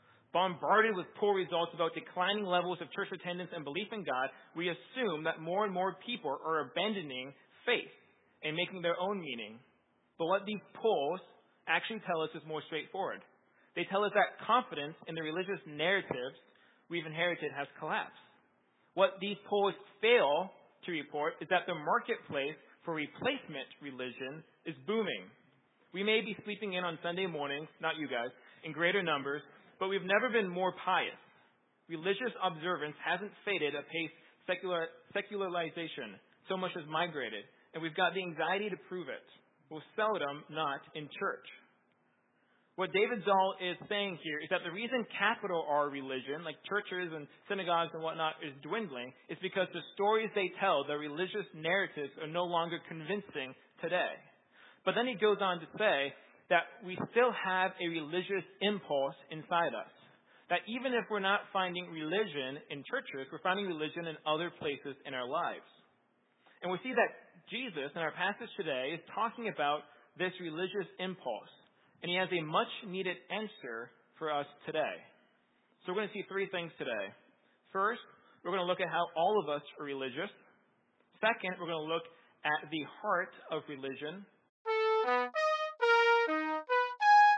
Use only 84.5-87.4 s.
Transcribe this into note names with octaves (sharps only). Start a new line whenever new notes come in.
A4
B3
D#5
A#4
D#4
B4
G#5